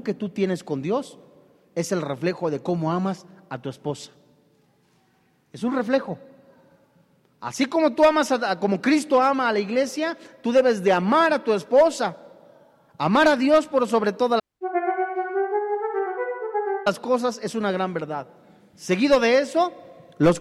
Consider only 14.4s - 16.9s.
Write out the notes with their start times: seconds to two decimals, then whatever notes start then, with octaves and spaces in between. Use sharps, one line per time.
14.61 F#4
14.73 F4
14.86 F#4
14.96 F#4
15.15 F#4
15.33 G4
15.50 G#4
15.69 G#4
15.81 A4
15.93 G4
16.06 F#4
16.17 B4
16.41 A4
16.53 G#4
16.65 G4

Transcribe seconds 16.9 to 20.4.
las cosas es una gran verdad. Seguido de eso, los